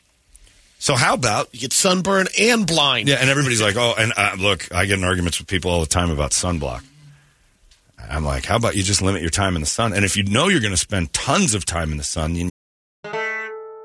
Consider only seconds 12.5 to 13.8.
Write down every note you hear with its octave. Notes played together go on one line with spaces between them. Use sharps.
G#3
A3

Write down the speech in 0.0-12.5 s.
So how about You get sunburned and blind. yeah? And everybody's like, oh, and uh, look, I get in arguments with people all the time about sunblock. I'm like, how about you just limit your time in the sun? And if you know you're going to spend tons of time in the sun, then